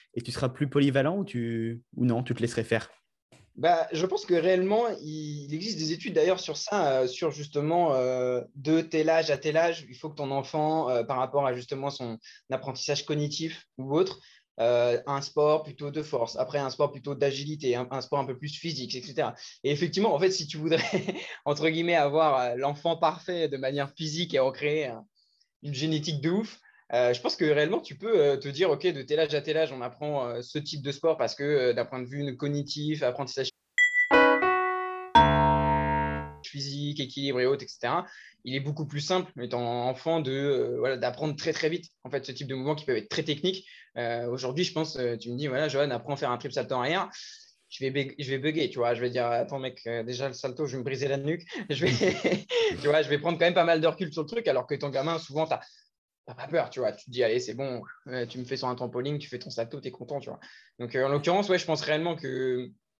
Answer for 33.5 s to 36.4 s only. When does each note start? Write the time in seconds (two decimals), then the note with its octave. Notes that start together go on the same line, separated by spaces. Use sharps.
33.78 B6
34.11 C#4 D#4 B4
34.42 F#4
35.15 D2 A#5